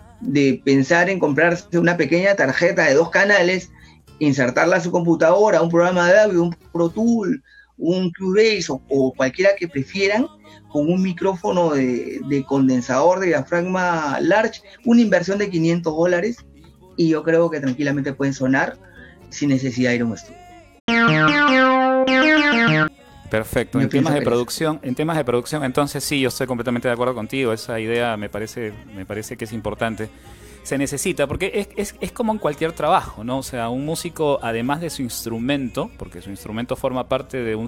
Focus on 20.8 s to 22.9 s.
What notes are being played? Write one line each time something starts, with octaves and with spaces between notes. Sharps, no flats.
A#3
D#3
D4
C4
C4
D#4
D4
A#3
D#3